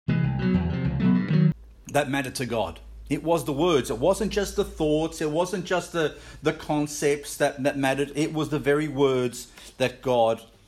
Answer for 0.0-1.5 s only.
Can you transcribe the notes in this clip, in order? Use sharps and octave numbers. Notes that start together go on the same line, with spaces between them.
C3 E3 G#3
C2
B2 F#3
E2
C3 F3
C#2
B2 F#3 A3
G2
D#3 F#3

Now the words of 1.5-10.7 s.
that mattered to God. It was the words. It wasn't just the thoughts. It wasn't just the, the concepts that, that mattered. It was the very words that God